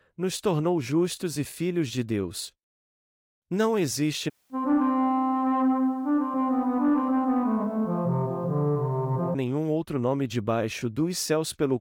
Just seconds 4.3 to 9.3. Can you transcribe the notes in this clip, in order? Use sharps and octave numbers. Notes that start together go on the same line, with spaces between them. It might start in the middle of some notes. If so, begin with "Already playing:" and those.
C4
D4
C4
D4
C4
C4
B3
B3
D4
C4
C4
B3
A3
G#3
A3
F3
C3
F3
D3
C3
C3
F3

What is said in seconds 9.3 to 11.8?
nenhum outro nome debaixo dos céus pelo